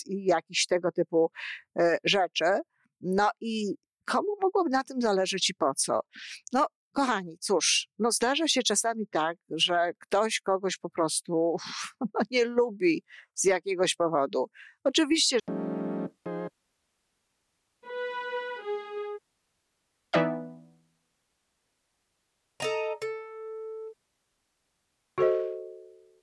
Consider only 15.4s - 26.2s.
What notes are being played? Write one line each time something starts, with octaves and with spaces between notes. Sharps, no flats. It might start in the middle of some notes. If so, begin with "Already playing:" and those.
F3 G3 A3 C#4 D#4
F3 D#4 G#4 C5
B4
G#4
E3 B3 D#4 D5 E5 F#6
A4 D#5 A#5
A4
F#4 A4 C5 D#5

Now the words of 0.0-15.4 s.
i jakichś tego typu e, rzeczy. No i komu mogłoby na tym zależeć i po co? No, Kochani, cóż, no zdarza się czasami tak, że ktoś kogoś po prostu no, nie lubi z jakiegoś powodu. Oczywiście,